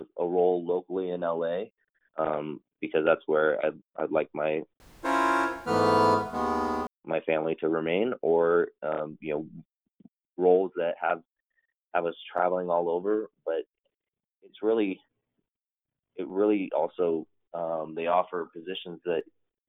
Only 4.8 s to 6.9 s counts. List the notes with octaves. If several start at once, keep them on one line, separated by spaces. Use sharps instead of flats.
C#4 E4 F4 A#4 C5 C#5
G#2 E3 A3 B3 B4 F6
D#2 D#3 G#3 B3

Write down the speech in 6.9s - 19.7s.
my family to remain, or um, you know roles that have have us traveling all over. But it's really it really also um, they offer positions that